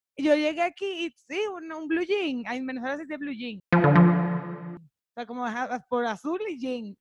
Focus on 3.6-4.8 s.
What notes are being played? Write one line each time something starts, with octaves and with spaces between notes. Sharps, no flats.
F3
D3
F3